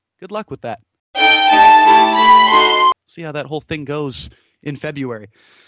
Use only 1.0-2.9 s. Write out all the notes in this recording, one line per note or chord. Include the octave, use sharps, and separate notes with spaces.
D#4 A4 G5
A3 D#4 G4 A5
A3 E4 G4 A5
A3 E4 G4 B5
D#4 F#4 A4 C6